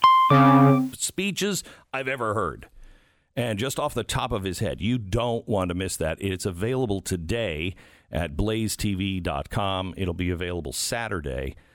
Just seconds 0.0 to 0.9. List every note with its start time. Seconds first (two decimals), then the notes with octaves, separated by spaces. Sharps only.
0.04 C6
0.30 C#3 C4 D6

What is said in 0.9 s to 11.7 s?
speeches I've ever heard. And just off the top of his head, you don't want to miss that. It's available today at blazetv.com. It'll be available Saturday